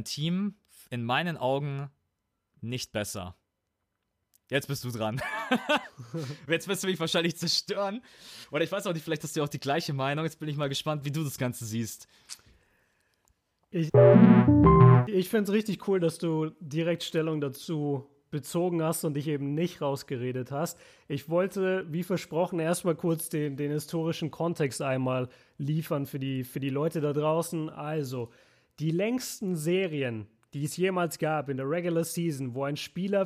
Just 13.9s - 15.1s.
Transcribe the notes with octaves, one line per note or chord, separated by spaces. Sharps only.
B2 G#4 D5
F#3 A3 A#3
F2 A#2 D4
C#2 E3 G4 C6
B2